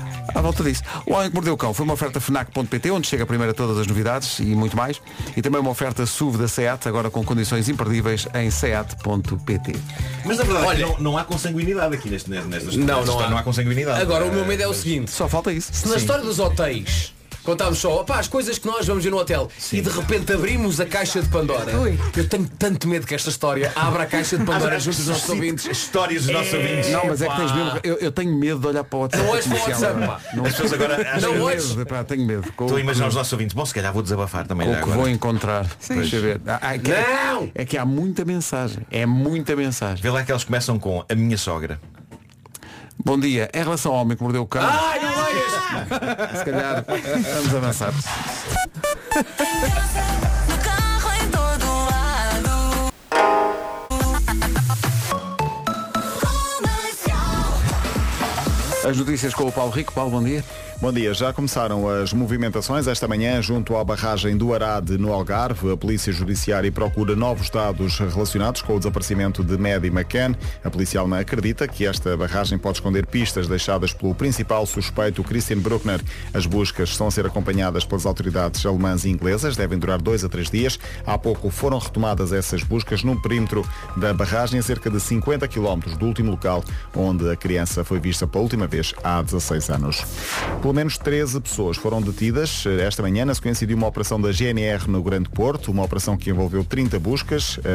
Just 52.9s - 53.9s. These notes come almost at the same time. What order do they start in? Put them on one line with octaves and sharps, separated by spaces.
D#3 C3 G#3